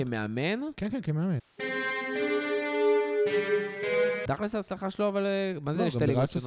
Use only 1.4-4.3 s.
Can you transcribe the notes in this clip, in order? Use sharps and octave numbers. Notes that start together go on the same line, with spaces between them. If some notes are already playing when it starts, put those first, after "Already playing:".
C4 G#4
D4
G#4
G3
G#3 B4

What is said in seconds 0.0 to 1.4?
כמאמן? כן, כן, כמאמן.